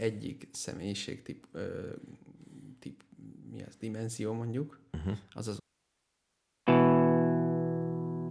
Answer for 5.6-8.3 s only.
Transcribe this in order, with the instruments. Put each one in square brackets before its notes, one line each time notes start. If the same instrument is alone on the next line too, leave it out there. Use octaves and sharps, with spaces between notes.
[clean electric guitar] B2 E3